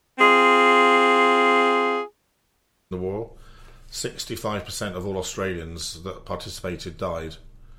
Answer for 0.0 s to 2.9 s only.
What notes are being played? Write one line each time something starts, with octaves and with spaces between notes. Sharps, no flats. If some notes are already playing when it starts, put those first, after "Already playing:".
C4 F4 G#4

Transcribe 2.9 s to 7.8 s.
the war. Sixty five percent of all Australians that participated died.